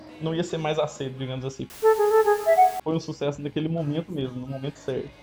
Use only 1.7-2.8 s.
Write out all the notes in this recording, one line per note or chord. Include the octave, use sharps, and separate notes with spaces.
A4
G#4
A4
G#4
E5
F#5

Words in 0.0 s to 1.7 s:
não ia ser mais aceito, digamos assim.